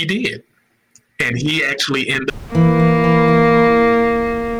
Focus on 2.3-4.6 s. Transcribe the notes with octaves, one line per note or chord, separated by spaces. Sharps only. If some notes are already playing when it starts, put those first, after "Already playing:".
E3 A#3
E4
E3
E4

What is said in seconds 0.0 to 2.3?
did. And he actually ended